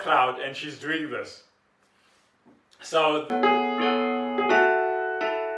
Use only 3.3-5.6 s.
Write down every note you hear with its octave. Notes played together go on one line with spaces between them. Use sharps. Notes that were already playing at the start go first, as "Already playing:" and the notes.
Already playing: B3 E4 A4 C#5 F#5
G#4
B3 E4 A4 C#5 F#5
G#4
E4 F#4 A4 E5 A5
E4 A4 E5 A5